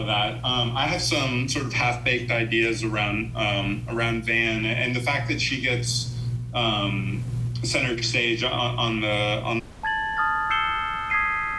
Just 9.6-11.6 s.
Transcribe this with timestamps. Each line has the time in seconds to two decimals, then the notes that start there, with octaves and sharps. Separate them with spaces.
9.83 A5 G#6 A6 F#7
10.17 A5 D#6 F6 A6
10.50 E6 G6 C7 C#7 E7 G7
11.10 D#6 G#6 B6 C7 D#7